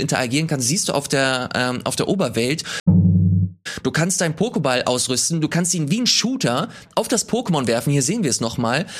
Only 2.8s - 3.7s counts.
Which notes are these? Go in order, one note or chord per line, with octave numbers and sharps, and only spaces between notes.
G2 D#3 F3 F#3